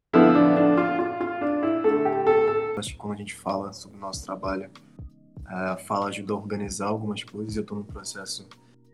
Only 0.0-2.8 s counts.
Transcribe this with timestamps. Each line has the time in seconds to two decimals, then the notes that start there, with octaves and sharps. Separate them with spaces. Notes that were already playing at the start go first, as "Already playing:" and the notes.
0.13 D3 F3 B3 E4
0.35 D4
0.56 D4
0.77 F4
0.99 F4
1.21 F4
1.41 D4
1.63 E4
1.84 D3 A3 A4
2.05 G4
2.27 A4
2.48 A4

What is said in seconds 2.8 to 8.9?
Acho que quando a gente fala sobre o nosso trabalho, a fala ajuda a organizar algumas coisas. Eu estou num processo